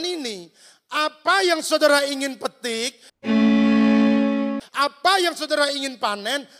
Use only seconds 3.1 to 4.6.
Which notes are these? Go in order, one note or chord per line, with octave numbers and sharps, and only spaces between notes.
A3 C#4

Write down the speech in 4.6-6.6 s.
apa yang saudara ingin panen,